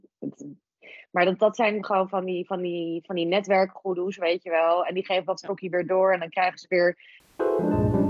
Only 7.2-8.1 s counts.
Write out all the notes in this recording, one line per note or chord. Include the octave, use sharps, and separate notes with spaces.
E4 F#4 G#4 A4 B4 C5
F3 G#3 D4
C2 G2 A#2 G#3 A5
F3 G3 G#3 C#4 D4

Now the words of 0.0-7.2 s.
Dat- maar dat, dat zijn gewoon van die, van die, van die netwerkgoedoes, weet je wel. En die geven dat stokje weer door. En dan krijgen ze weer